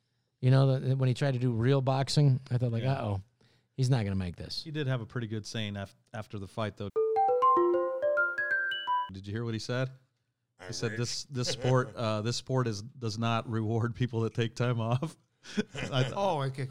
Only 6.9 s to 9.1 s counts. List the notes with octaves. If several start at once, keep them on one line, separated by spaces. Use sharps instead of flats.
A4
G5
B4
C6
F4
C5
D5
F6
G#6
G6
F#7
B5